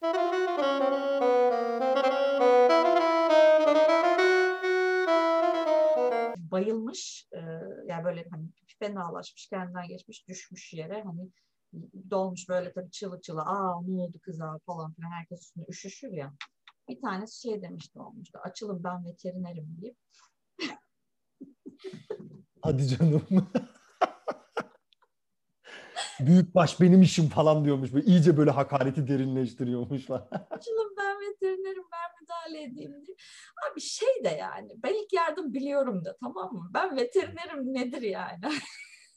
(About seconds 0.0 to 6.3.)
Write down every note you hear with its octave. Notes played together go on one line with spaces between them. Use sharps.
E4
F#4
F4
F#4
F4
D4
C#4
C4
C#4
B3
A#3
C4
C#4
C4
C#4
B3
E4
F4
F4
E4
D#4
D#4
D4
D#4
E4
F4
F#4
F#4
E4
F4
E4
D#4
B3
A#3